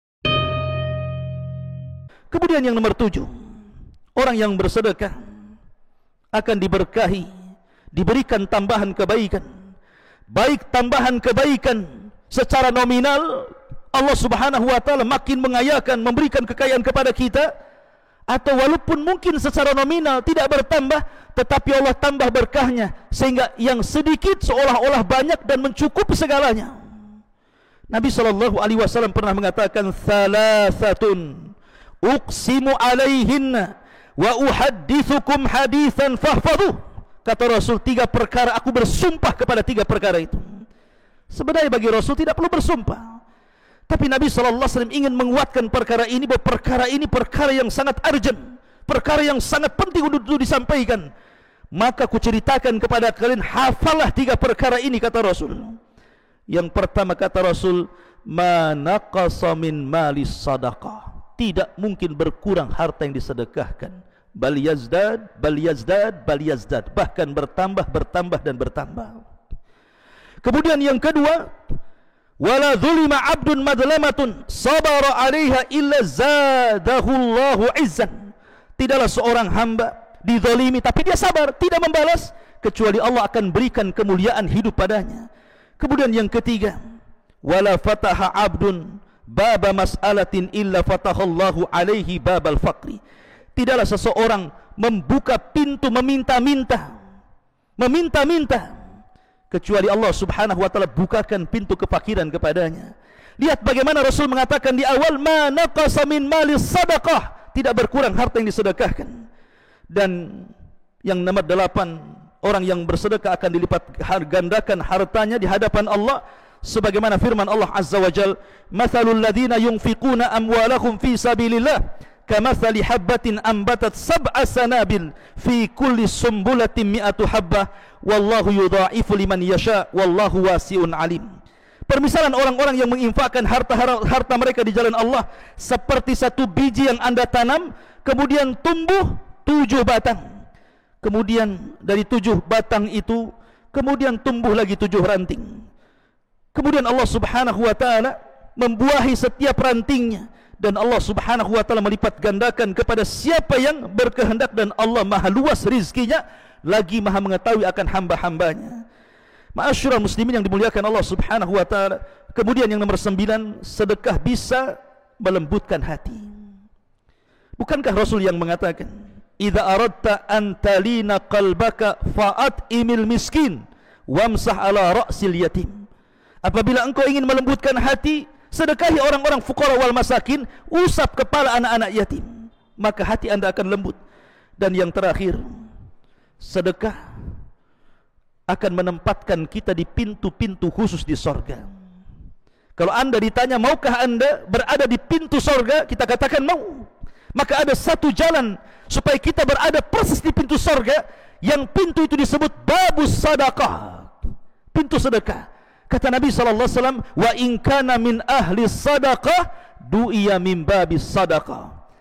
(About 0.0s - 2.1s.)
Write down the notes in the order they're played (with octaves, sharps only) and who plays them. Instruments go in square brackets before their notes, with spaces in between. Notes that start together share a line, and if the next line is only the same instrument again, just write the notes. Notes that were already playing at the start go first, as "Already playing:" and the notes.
[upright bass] F2 C3 [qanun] D#5